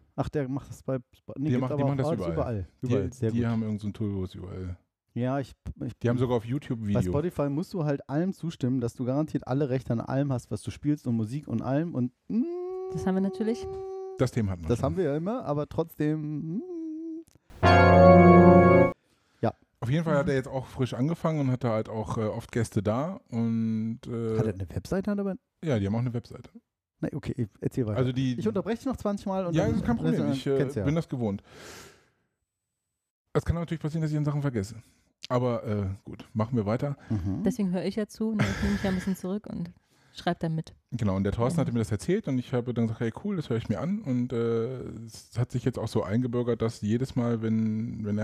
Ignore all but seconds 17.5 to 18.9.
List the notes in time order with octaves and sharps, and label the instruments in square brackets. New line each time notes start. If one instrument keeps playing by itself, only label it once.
[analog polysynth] F#2 B2 F3 F4 C#5 C#7